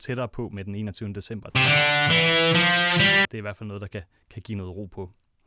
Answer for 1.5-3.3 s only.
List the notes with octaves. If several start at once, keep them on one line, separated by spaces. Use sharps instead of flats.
C3
D3
E3
F3
G3